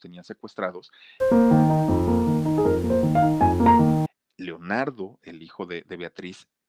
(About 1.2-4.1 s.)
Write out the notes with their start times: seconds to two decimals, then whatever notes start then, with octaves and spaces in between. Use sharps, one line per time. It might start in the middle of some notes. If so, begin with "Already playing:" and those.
Already playing: C5
1.31 A#3
1.51 D#3
1.70 D#4
1.88 F2
2.07 A#3
2.27 D#3
2.45 D#4
2.58 G#4
2.65 F2 A#4
2.84 A#3
2.90 C5
3.03 D#3
3.15 F5
3.22 D#4
3.41 F2 G#5
3.60 A#3
3.66 A#5
3.79 D#3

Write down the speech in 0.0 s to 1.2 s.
tenían secuestrados,